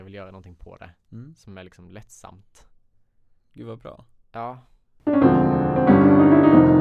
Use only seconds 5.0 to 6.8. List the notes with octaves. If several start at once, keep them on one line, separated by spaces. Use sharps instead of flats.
D4
C#4
E1 D2 D3 F3 C4
C4
G1 G2 D3 G3 C#4
D4
D#4
E4
D#4
F1 F2 C3 D#3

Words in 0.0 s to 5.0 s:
vill göra någonting på det. mm. Som är liksom lättsamt. Gud vad bra Ja,